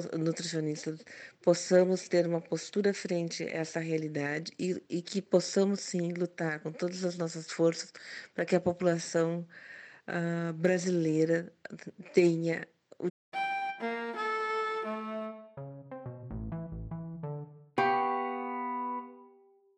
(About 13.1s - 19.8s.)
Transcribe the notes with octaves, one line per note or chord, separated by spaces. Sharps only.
G5
A#3
A4
A3
C#3
C4
B2
A1
E3
A1
E3
D3
B3 G4 F5 C#6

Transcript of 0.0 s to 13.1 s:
nutricionistas, possamos ter uma postura frente a essa realidade e, e que possamos sim lutar com todas as nossas forças para que a população uh, brasileira tenha o